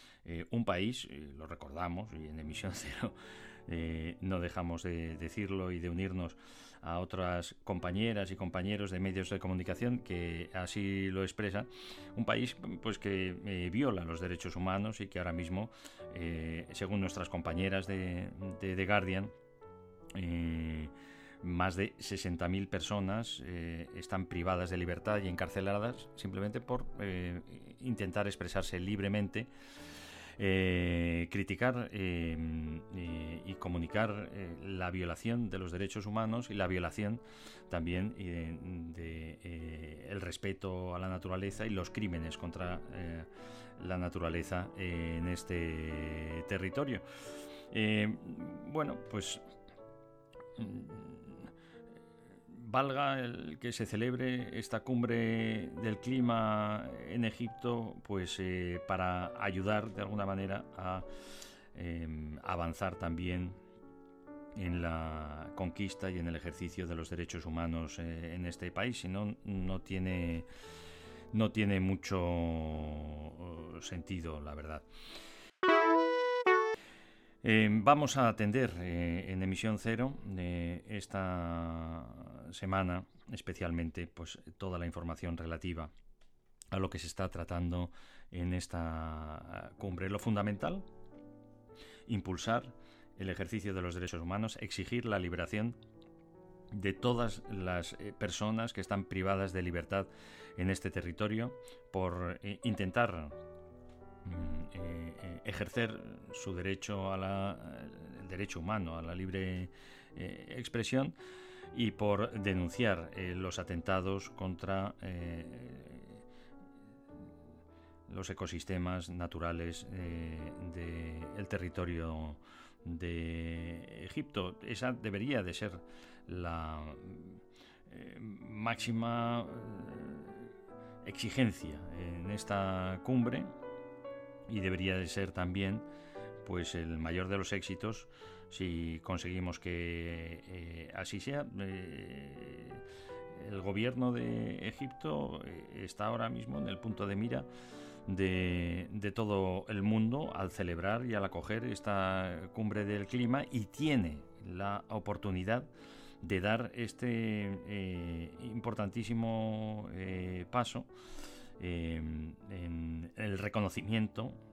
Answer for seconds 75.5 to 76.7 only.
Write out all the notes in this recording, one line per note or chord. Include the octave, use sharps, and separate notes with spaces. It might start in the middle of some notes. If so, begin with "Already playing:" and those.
F#4
E4 G#4
A4
B4
F#4 A4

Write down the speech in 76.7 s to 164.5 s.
Eh, vamos a atender eh, en emisión cero eh, esta semana especialmente pues toda la información relativa a lo que se está tratando en esta cumbre. Lo fundamental, impulsar el ejercicio de los derechos humanos, exigir la liberación de todas las personas que están privadas de libertad en este territorio por intentar eh, eh, ejercer su derecho a la, el derecho humano a la libre eh, expresión y por denunciar los atentados contra los ecosistemas naturales del territorio de Egipto. Esa debería de ser la máxima exigencia en esta cumbre y debería de ser también pues el mayor de los éxitos si conseguimos que eh, así sea. Eh, el gobierno de Egipto eh, está ahora mismo en el punto de mira de, de, todo el mundo al celebrar y al acoger esta cumbre del clima y tiene la oportunidad de dar este importantísimo paso en el reconocimiento